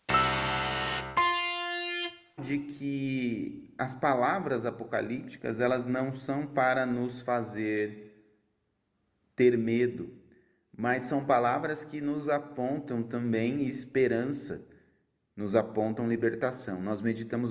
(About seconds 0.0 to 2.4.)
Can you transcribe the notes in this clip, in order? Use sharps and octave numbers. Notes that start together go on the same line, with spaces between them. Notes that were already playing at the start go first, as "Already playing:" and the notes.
C2 F#4 A4 E6
F4 C6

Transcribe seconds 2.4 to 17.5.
de que as palavras apocalípticas elas não são para nos fazer ter medo, mas são palavras que nos apontam também esperança, nos apontam libertação. Nós meditamos